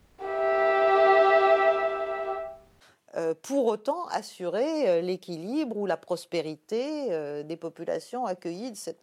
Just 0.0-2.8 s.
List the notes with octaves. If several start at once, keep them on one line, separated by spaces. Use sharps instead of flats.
G4 E5